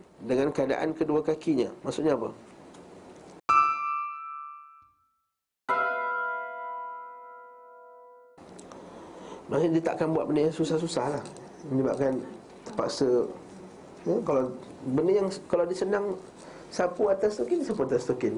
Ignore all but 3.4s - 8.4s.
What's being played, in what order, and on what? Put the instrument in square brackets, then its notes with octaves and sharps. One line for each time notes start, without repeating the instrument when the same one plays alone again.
[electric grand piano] D6 E6
[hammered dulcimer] B4 E5 F5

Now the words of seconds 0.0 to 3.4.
dengan keadaan kedua kakinya. Maksudnya apa?